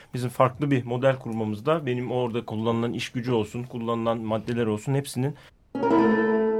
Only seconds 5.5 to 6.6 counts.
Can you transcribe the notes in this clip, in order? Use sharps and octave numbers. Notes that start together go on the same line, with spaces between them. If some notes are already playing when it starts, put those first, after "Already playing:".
C#4
A#4
E4
A3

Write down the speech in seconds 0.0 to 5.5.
bizim farklı bir model kurmamızda benim orada kullanılan iş gücü olsun, kullanılan maddeler olsun hepsinin